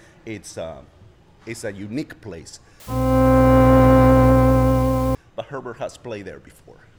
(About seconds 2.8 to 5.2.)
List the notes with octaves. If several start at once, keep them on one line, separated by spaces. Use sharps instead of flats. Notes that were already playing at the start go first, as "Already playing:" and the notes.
B1 C4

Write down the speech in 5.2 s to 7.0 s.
But Herbert has played there before,